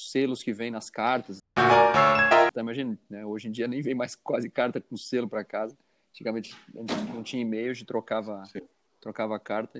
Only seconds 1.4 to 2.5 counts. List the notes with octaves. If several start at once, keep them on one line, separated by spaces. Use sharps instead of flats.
D2 A#2 F#4 G6
A#4 D5 G#5
D2 C#5 E6 C7
G#6 E7
F4 A#4 D#5 E5 G5